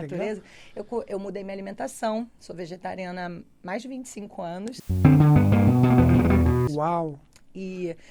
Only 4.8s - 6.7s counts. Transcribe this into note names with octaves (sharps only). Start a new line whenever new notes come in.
F#2
D3 C4
D3
G2 B3
G2 A#3
B2
B2
A#3
E2 B3
F3
E2
F3
G#3
B2 G3
B2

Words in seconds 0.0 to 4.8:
natureza. Eu, eu mudei minha alimentação, sou vegetariana há mais de 25 anos.